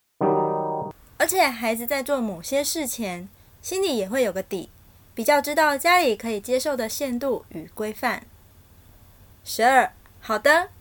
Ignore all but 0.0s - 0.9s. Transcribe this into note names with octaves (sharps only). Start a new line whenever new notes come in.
D#3 F#3 G3 D#4